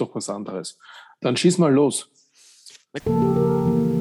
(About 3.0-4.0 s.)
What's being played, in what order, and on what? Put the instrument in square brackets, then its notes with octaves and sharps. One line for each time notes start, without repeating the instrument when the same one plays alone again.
[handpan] C#3 F3 A#3 A4
G4
A#4
E3 A#3